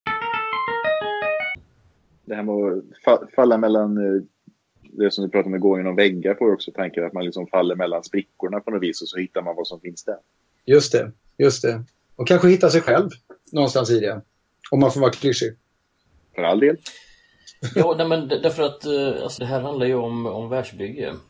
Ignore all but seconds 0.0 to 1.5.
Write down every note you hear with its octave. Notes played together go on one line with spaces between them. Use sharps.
A4
A#4
A4
C6
A#4
D#5
G#4
D#5
F#5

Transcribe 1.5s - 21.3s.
det här med att falla mellan eh, det som du pratade om gå genom väggar får också tanken att man liksom faller mellan sprickorna på något vis och så hittar man vad som finns där. Just det, just det. Och kanske hitta sig själv någonstans i det. Om man får vara klyschig. För all del. ja, nej, men därför att eh, alltså, det här handlar ju om, om världsbygge.